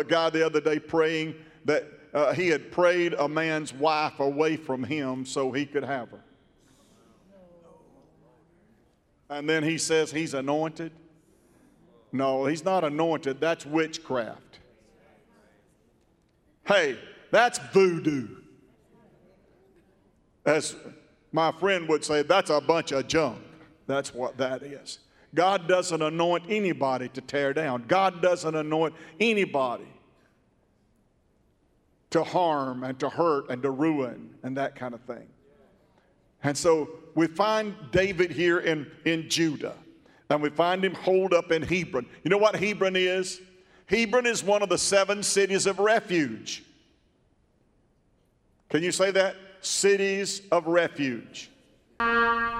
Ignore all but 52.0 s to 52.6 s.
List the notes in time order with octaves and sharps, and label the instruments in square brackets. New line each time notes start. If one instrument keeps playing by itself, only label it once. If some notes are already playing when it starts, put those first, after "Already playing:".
Already playing: [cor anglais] A#3